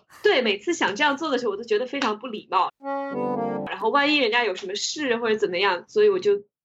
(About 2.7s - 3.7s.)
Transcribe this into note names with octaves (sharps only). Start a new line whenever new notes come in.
C#4
F2 D3 G3 B3
A#3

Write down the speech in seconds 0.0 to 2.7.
对每次想这样做的时候，我都觉得非常不礼貌。